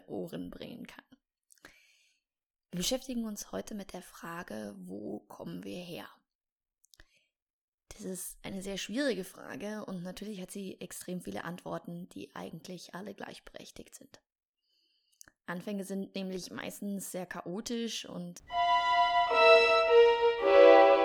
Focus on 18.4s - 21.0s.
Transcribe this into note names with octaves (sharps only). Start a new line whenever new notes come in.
F5 B5
A#4 E5 E6
A#4
E4 G4 B4 C#5 E5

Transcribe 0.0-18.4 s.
Ohren bringen kann. Wir beschäftigen uns heute mit der Frage, wo kommen wir her? Das ist eine sehr schwierige Frage und natürlich hat sie extrem viele Antworten, die eigentlich alle gleichberechtigt sind. Anfänge sind nämlich meistens sehr chaotisch und